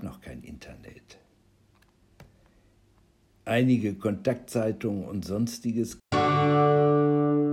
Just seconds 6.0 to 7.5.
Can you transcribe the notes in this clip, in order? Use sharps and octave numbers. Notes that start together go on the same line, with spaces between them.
D3 F#4